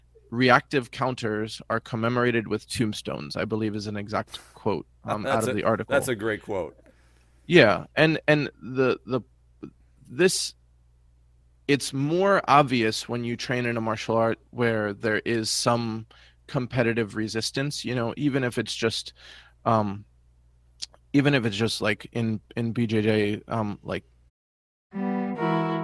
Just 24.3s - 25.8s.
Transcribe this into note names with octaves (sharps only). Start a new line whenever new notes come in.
G3 B3
E3 G#3 E4 F#4 A#4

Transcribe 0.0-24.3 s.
reactive counters are commemorated with tombstones i believe is an exact quote um, out of a, the article. that's a great quote. Yeah and and the the this it's more obvious when you train in a martial art where there is some competitive resistance you know even if it's just um even if it's just like in in bjj um like